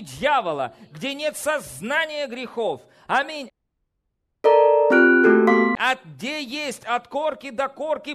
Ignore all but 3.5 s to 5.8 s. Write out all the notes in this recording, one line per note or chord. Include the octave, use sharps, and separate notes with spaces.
A4 A#4 D5 D#5 A#5
C4 F4 G4 F6 F#6 D7
A3 A#3 F#4 G4 A4
B3 F5 C6 D6 B6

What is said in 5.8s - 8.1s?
А где есть от корки до корки